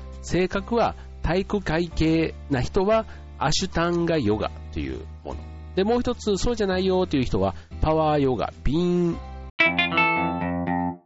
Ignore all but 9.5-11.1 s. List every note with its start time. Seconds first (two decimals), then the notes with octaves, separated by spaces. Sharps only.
9.60 E4
9.66 F2
9.79 F4
9.92 E3
9.97 A4
10.16 F2
10.41 F2
10.67 F2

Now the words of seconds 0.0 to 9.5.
性格は体育会系な人はアシュタンガヨガというもの。で、もう一つ、そうじゃないよという人は、パワーヨガ、ビン